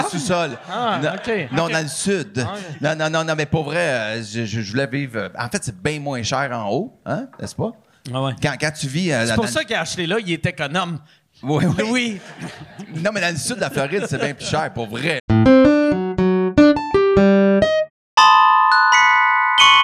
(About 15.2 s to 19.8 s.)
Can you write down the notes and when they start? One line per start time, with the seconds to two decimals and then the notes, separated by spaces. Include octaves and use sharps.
15.30 A2
15.46 C4
15.65 D4
15.92 F#3
16.18 F#3
16.58 D4
16.76 A5
16.94 G4
17.17 G3
17.62 D#5
18.17 A5 B5 C6 D#6 A6
18.72 F#6
18.92 B5 B6 C#7
19.58 C6 C#6 C#7 D#7 F#7 G7